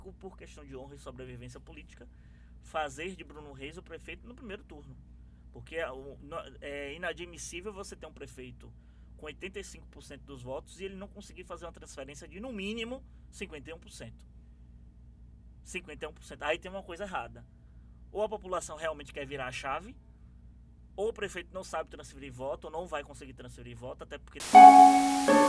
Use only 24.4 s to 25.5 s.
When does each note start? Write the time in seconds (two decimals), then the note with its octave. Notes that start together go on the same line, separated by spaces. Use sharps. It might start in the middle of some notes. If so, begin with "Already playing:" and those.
24.53 C#4 F#5 G#5
25.28 D4 C#5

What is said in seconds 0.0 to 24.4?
por questão de honra e sobrevivência política, fazer de Bruno Reis o prefeito no primeiro turno. Porque é inadmissível você ter um prefeito com 85% dos votos e ele não conseguir fazer uma transferência de, no mínimo, 51%. 51%. Aí tem uma coisa errada. Ou a população realmente quer virar a chave, ou o prefeito não sabe transferir voto, ou não vai conseguir transferir voto, até porque